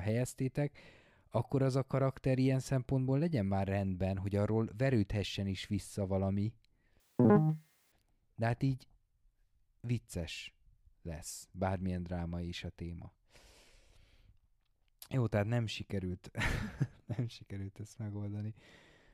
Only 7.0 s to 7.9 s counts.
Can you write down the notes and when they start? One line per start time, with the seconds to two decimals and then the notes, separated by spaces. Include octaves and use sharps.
7.19 B2
7.25 A2
7.30 G#3
7.35 D#3